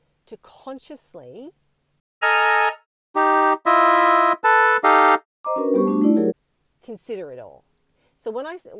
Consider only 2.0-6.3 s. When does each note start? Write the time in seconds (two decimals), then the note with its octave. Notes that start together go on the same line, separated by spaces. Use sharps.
2.22 A4 D#5 G#5 A#5 F6
3.16 D#4 G4
3.66 E4 F4 D#5 E5
4.44 A4 B4 A5
4.84 D#4 G4 A4 D#5 F5
5.44 C5 D#5 A#5 D6
5.56 C#4 D4 F#4 A#4 B4
5.74 G3 B3 G4 C5 C#6
5.86 A3 D4 F#4
6.01 A3 D#4 E4 D5
6.16 F#3 F4 G4 G#4 A#4 C#5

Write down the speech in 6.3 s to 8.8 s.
consider it all. So when I